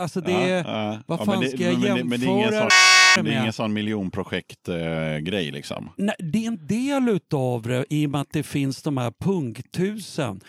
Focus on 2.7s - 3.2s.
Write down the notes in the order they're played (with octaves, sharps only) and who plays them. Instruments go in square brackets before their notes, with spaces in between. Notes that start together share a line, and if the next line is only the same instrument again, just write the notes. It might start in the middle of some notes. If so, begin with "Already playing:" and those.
Already playing: [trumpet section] A#3 D#4 F#4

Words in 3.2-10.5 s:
det det är med? ingen sån miljonprojekt-grej liksom. Nej, det är en del utav det i och med att det finns de här punkthusen.